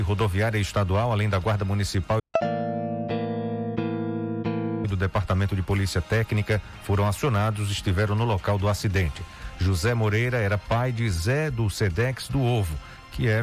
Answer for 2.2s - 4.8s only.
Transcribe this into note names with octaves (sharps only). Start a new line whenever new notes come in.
E5
A2 E3 A#3 D5 F5
A2 E3 A#3
A2 E3 A#3
A2 E3 A#3